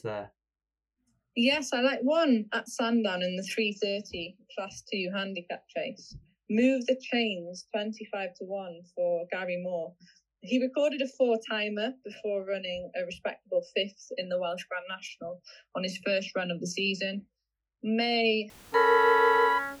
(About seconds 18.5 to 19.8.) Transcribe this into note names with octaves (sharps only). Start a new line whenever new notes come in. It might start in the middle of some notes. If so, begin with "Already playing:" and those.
C#4 A4 A#4 B5